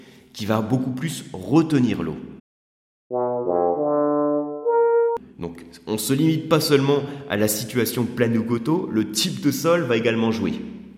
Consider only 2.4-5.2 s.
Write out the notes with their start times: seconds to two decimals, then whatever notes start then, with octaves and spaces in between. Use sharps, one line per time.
3.11 B2
3.46 F2
3.76 D3
4.65 A#4